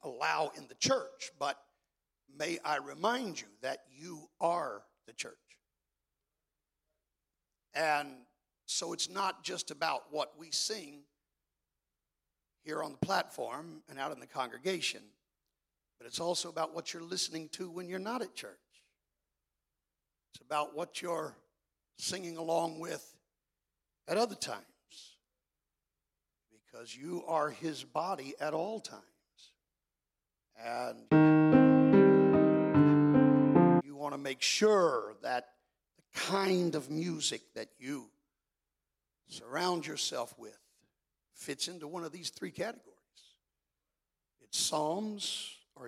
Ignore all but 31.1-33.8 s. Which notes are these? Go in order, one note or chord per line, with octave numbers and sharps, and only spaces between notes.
D#3
C4
G3
D#4
D3
C4
F3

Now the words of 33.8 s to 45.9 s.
you want to make sure that the kind of music that you surround yourself with fits into one of these three categories it's psalms, or